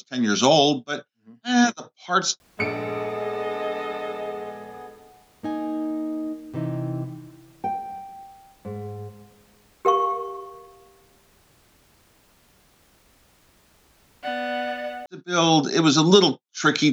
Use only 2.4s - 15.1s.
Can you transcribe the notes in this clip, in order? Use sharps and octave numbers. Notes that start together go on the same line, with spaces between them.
A#1 G#3 B3 G#4 A4 D#5 C#7 D7
A#3 D#4 G#5
C3 E3 D#4 G4
G5
G#2
G4 A#4 F5 C#6
B3 D5 F#5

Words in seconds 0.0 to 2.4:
10 years old, but Mhm. eh, the parts